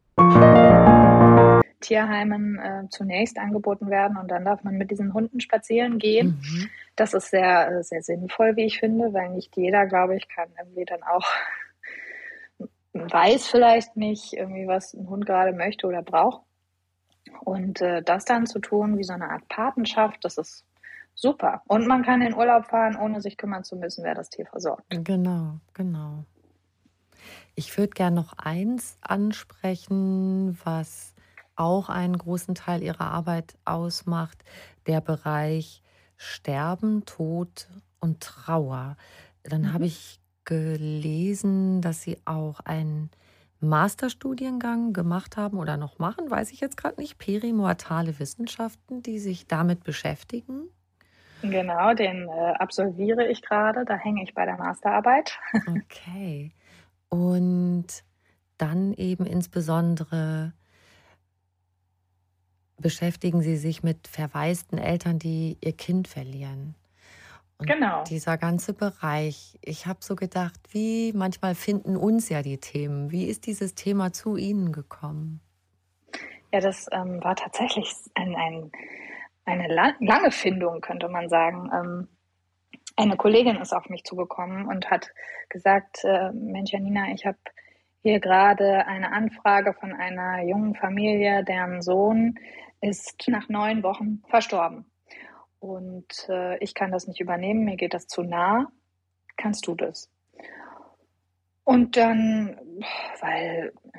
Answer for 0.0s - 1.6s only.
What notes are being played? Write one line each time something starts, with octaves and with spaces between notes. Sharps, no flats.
F3 C#6
A#2
D#5
A#2 F5
D#5
A#1
A#1 G#5
A#1
A#2
A#3